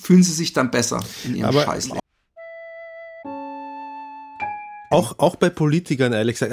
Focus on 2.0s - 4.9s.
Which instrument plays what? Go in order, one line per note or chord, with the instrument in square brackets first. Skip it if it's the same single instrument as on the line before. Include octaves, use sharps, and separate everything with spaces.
[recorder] E5
[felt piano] C#4 [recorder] A5
[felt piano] G#5 D7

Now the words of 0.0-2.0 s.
fühlen sie sich dann besser in ihrem Aber Scheißleben?